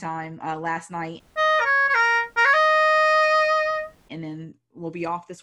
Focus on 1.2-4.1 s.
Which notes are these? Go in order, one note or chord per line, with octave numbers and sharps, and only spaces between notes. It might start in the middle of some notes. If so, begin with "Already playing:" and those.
D#5
A#4
C#5
C#5
A#4
A#4
C#5
D#5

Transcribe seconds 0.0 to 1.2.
time uh, last night,